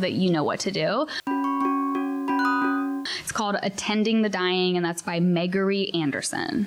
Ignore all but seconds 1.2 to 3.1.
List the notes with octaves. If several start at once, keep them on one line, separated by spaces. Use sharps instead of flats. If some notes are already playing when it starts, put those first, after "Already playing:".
C#4 F#4 B5
C#6
C#4 F#4 C#6
C#4 F#4
C#4 F#4 B5
F#6
D#6
C#4 F#4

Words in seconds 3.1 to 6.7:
It's called Attending the Dying, and that's by Megory Anderson.